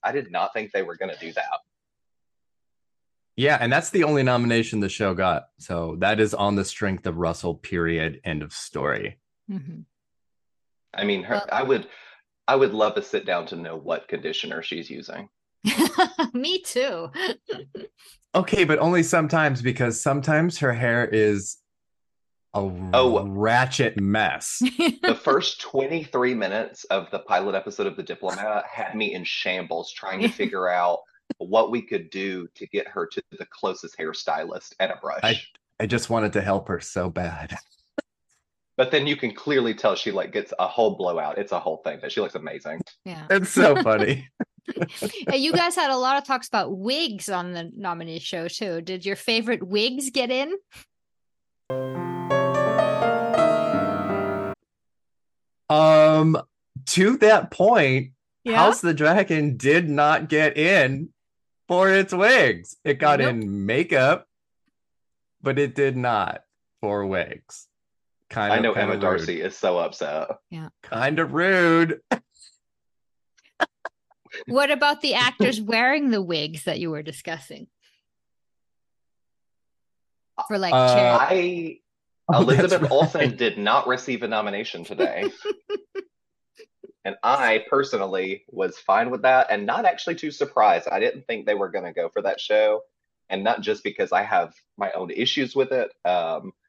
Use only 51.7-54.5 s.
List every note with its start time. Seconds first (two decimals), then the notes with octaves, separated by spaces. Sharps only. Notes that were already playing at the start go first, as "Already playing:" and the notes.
Already playing: C3 C5
51.95 F3
52.30 C3 C#5
52.54 D5
52.66 A3
52.78 D#5
53.02 A#3 F5
53.34 D#5
53.37 D#3 E5
53.73 G2
54.09 G3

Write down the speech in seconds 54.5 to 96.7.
Um, to that point, Yeah. House the Dragon did not get in. for its wigs. It got Nope. in makeup, but it did not for wigs. Kind of, I know kind Emma of Darcy is so upset. Yeah. Kind of rude. What about the actors wearing the wigs that you were discussing? For like Uh. I Oh, Elizabeth right. Olsen did not receive a nomination today. and I personally was fine with that and not actually too surprised. I didn't think they were going to go for that show. And not just because I have my own issues with it, um,